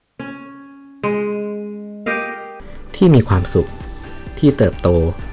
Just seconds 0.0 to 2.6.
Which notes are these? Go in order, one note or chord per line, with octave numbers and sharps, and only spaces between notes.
C#4
G#3
G4 A#4 D#5 F5